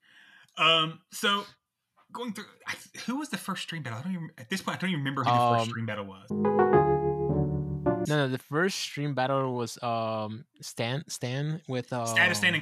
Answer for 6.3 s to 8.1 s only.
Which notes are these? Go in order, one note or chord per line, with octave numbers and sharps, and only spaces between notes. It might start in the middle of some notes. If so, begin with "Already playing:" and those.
Already playing: G#2 D#3 G#3 F#4 A#4
G#4 B4
F#4 A#4
D#2 D3 F#3 F4 G#4
D#2 D3 F#3
A#2 F#3 D4 F4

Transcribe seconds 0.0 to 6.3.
Um. So going through, who was the first stream battle? I don't even at this point. I don't even remember who the um, first stream battle was.